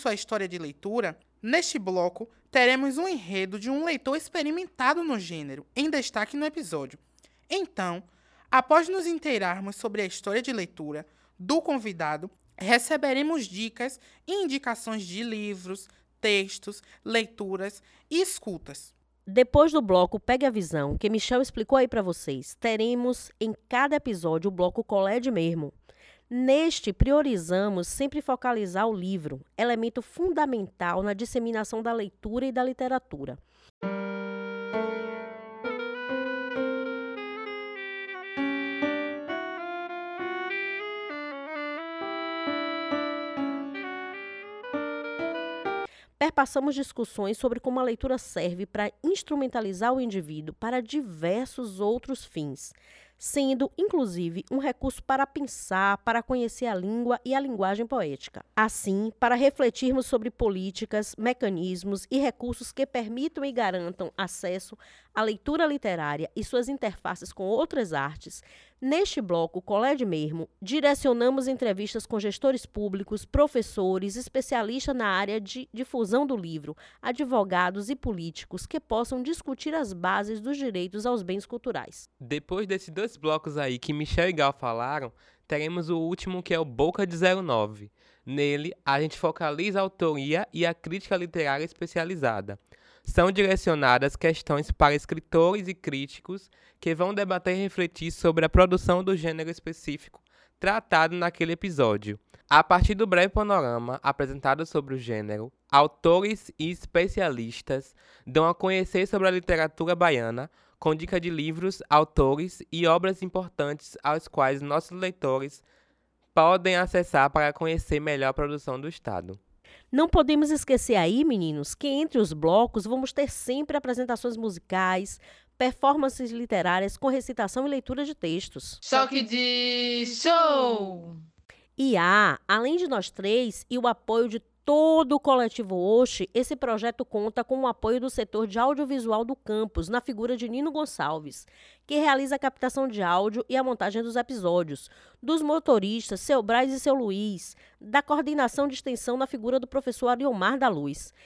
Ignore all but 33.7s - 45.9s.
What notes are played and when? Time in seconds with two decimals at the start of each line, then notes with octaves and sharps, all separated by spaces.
33.82 G3 A#4
34.73 A3
35.64 B3 A#4
35.71 A4
35.79 A#4
35.94 B4
36.09 C4
36.25 B4
36.50 B4
36.55 C4 A#4
36.85 A#4
37.16 G#4
37.37 A4
37.46 G#4
37.76 G4
38.07 G4
38.14 F#4
38.23 G4
38.37 C#4
38.82 D4
39.28 E4 F#4
39.58 F4
39.89 F4
40.19 F4 F#4
40.50 G4
40.80 G#4
41.10 D4
41.32 C#4
41.47 D#4
41.56 D4
41.78 E4
42.01 G4
42.47 D4
42.91 D4
43.37 C#4
43.74 G4
43.83 F#4
44.13 G4
44.43 G#4
44.63 B4
44.73 D4 A#4
45.04 A#4
45.19 E4
45.34 B4
45.65 G4 A#4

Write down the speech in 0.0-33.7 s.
sua história de leitura. Neste bloco, teremos um enredo de um leitor experimentado no gênero, em destaque no episódio. Então, após nos inteirarmos sobre a história de leitura do convidado, receberemos dicas e indicações de livros, textos, leituras e escutas. Depois do bloco Pegue a Visão, que Michel explicou aí para vocês, teremos em cada episódio o bloco Colede mesmo, Neste, priorizamos sempre focalizar o livro, elemento fundamental na disseminação da leitura e da literatura.